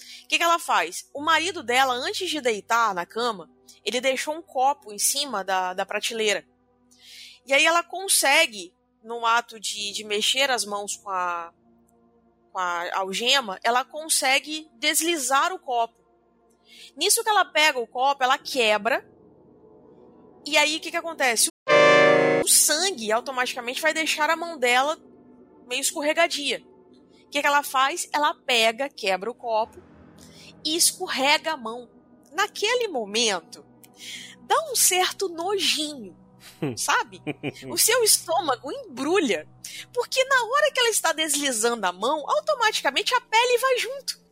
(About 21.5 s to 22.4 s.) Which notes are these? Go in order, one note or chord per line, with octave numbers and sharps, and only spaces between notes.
C3 D#3 F#3 C5 D5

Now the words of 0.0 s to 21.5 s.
O que, que ela faz? O marido dela, antes de deitar na cama, ele deixou um copo em cima da, da prateleira. E aí ela consegue, no ato de, de mexer as mãos com a, com a algema, ela consegue deslizar o copo. Nisso que ela pega o copo, ela quebra. E aí o que, que acontece?